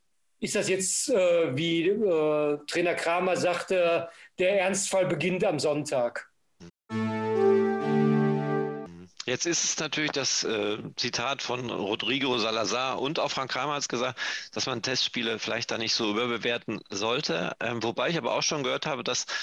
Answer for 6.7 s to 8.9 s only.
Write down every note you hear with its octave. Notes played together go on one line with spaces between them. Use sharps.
A2 A3 A4
G4
D3 A3 G4